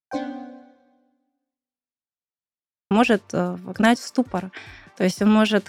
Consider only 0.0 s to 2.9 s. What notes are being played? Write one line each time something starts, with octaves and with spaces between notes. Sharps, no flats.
B3 C#4 D4 C5 F#5 G5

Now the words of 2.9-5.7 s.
может э, вогнать в ступор. То есть он может